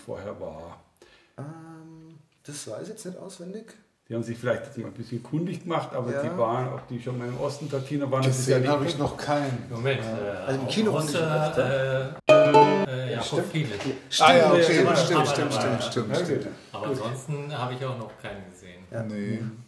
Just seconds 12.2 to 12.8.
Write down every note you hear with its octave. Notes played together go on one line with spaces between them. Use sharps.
D3 D#5
D3
A4
G3